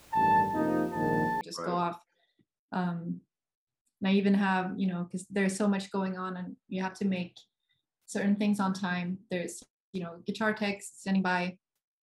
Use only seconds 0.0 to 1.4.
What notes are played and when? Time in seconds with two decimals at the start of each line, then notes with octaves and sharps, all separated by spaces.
0.13 A1 G2 D#3 A5
0.52 F2 C3 F3 A#3 D#4
0.92 A#1 G#2 D#3 A5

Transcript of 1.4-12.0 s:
just go off. Um and I even have, you know, because there's so much going on and you have to make certain things on time. There's, you know, guitar techs standing by